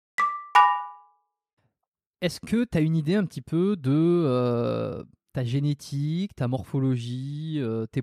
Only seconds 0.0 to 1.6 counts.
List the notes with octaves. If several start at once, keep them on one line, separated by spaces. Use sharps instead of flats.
D6 B6
G#5 B5 D6 F#6 A#6 F7